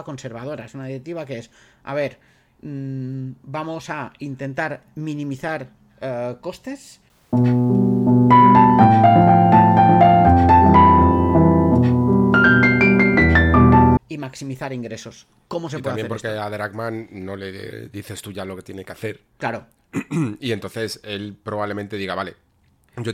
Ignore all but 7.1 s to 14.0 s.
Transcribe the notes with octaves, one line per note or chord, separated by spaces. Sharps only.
B2
G3
B2
B5
G3
A5
A2 G5
F5
F3
G5
A2 A5
G5
F3
F5
F2 G5
A5
E3 G3
B5
F2
E3 G3
B2
G3
F6
B2 G6
C7
G3 D7
C7
E2 B6
A6
B2 G3 D6
A5